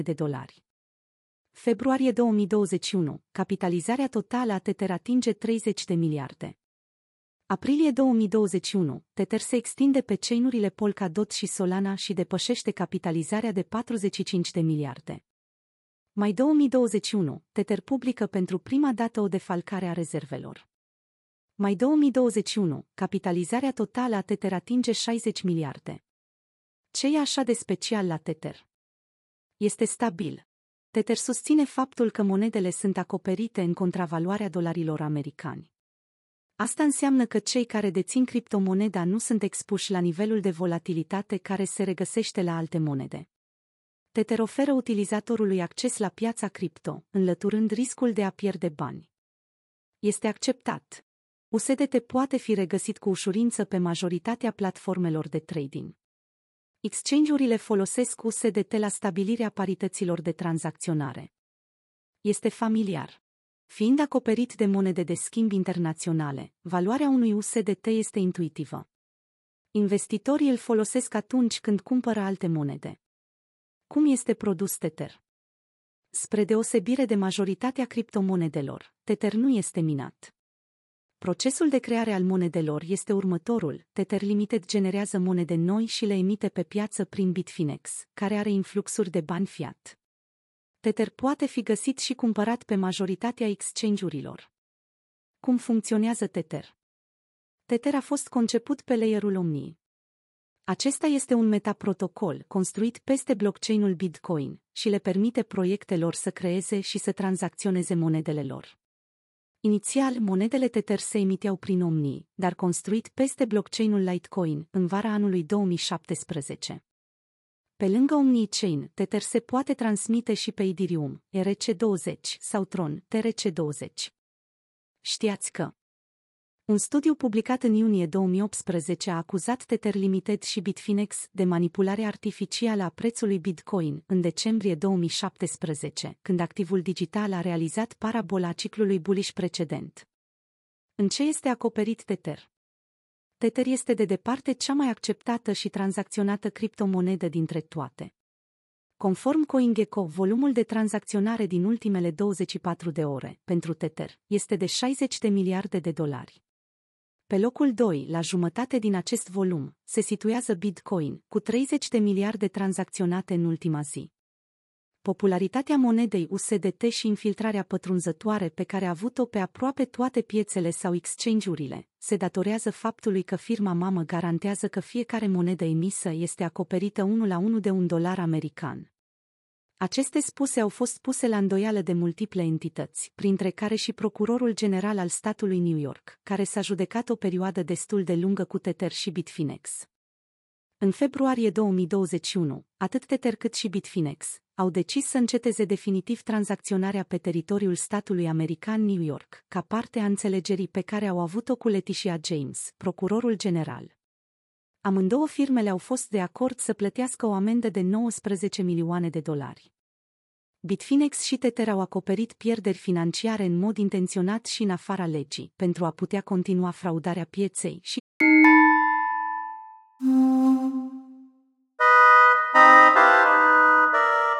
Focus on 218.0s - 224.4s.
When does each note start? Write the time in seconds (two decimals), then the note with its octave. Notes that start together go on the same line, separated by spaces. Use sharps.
218.20 D#4 C7 C#7
218.44 A5 B5 A6
220.02 C4
221.80 B4 D#5
222.55 C4 D#4 D#5 A#5 B5
222.96 E4 G4 B4 C5 F5 A5
223.25 D#4 B4
223.93 A#4 D5 E5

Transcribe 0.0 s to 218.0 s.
de dolari. Februarie 2021, capitalizarea totală a Tether atinge 30 de miliarde. Aprilie 2021, Tether se extinde pe chainurile Polkadot și Solana și depășește capitalizarea de 45 de miliarde. Mai 2021, Tether publică pentru prima dată o defalcare a rezervelor. Mai 2021, capitalizarea totală a Tether atinge 60 miliarde. Ce e așa de special la Tether? Este stabil. Tether susține faptul că monedele sunt acoperite în contravaloarea dolarilor americani. Asta înseamnă că cei care dețin criptomoneda nu sunt expuși la nivelul de volatilitate care se regăsește la alte monede. Tether oferă utilizatorului acces la piața cripto, înlăturând riscul de a pierde bani. Este acceptat. USDT poate fi regăsit cu ușurință pe majoritatea platformelor de trading. Exchange-urile folosesc USDT la stabilirea parităților de tranzacționare. Este familiar. Fiind acoperit de monede de schimb internaționale, valoarea unui USDT este intuitivă. Investitorii îl folosesc atunci când cumpără alte monede. Cum este produs Tether? Spre deosebire de majoritatea criptomonedelor, Tether nu este minat. Procesul de creare al monedelor este următorul. Tether Limited generează monede noi și le emite pe piață prin Bitfinex, care are influxuri de bani fiat. Tether poate fi găsit și cumpărat pe majoritatea exchange-urilor. Cum funcționează Tether? Tether a fost conceput pe layerul Omni. Acesta este un metaprotocol construit peste blockchain-ul Bitcoin și le permite proiectelor să creeze și să tranzacționeze monedele lor. Inițial, monedele Tether se emiteau prin Omni, dar construit peste blockchain-ul Litecoin în vara anului 2017. Pe lângă OmniChain, Tether se poate transmite și pe Ethereum, ERC20 sau Tron, TRC20. Știați că un studiu publicat în iunie 2018 a acuzat Tether Limited și Bitfinex de manipulare artificială a prețului Bitcoin în decembrie 2017, când activul digital a realizat parabola ciclului bullish precedent. În ce este acoperit Tether? Tether este de departe cea mai acceptată și tranzacționată criptomonedă dintre toate. Conform CoinGecko, volumul de tranzacționare din ultimele 24 de ore pentru Tether este de 60 de miliarde de dolari. Pe locul 2, la jumătate din acest volum, se situează Bitcoin, cu 30 de miliarde tranzacționate în ultima zi. Popularitatea monedei USDT și infiltrarea pătrunzătoare pe care a avut-o pe aproape toate piețele sau exchange-urile se datorează faptului că firma mamă garantează că fiecare monedă emisă este acoperită unul la unul de un dolar american. Aceste spuse au fost puse la îndoială de multiple entități, printre care și procurorul general al statului New York, care s-a judecat o perioadă destul de lungă cu Tether și Bitfinex. În februarie 2021, atât Tether cât și Bitfinex au decis să înceteze definitiv tranzacționarea pe teritoriul statului american New York, ca parte a înțelegerii pe care au avut-o cu Leticia James, procurorul general. Amândouă firmele au fost de acord să plătească o amendă de 19 milioane de dolari. Bitfinex și Tether au acoperit pierderi financiare în mod intenționat și în afara legii, pentru a putea continua fraudarea pieței și